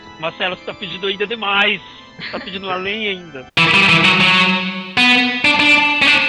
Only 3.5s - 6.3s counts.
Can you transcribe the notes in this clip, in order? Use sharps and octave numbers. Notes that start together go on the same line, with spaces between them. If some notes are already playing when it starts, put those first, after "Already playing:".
E3
G3
E3
F#3
F#3
B3
D4
D4
C#4
D4